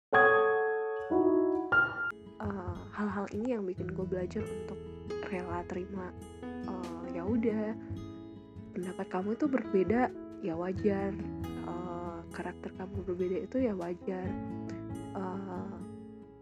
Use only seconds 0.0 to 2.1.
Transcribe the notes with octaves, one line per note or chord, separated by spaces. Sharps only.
A4 C#5 F#5 C#6 D#6 G#6
D#4 E4 F#4
F6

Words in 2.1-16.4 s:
uh, hal-hal ini yang bikin gue belajar untuk rela terima uh, ya udah pendapat kamu itu berbeda ya wajar. Uh, karakter kamu berbeda itu ya wajar. Uh,